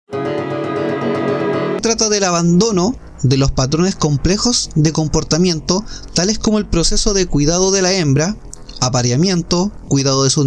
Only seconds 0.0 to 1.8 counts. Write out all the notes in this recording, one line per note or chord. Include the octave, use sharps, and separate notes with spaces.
C#3 F#3 B3 E4 G#4
D3
C#3
D3
C#3
D3
C#3
D3
C#3
D3
C#3
D3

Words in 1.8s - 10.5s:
trata del abandono de los patrones complejos de comportamiento, tales como el proceso de cuidado de la hembra, apareamiento, cuidado de su